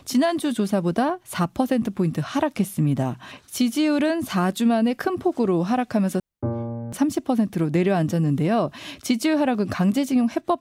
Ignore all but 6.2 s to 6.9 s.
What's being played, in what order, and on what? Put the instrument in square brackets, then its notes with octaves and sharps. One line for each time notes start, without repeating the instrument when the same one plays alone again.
[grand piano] A#2